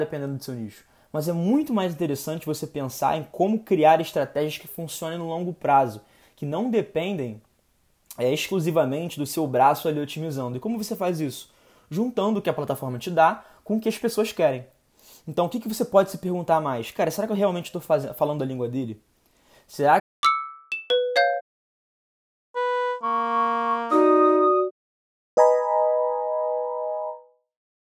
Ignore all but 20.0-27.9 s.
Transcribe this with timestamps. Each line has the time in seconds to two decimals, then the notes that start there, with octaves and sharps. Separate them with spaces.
20.23 D6 E6 C#7
20.72 E7
20.90 B4
21.16 C#5 F5 G6
22.56 B4
23.03 A#3 C#6
23.91 D#4 F#4 D5 D#6
25.37 B4 D#5 G#5 A#5 B5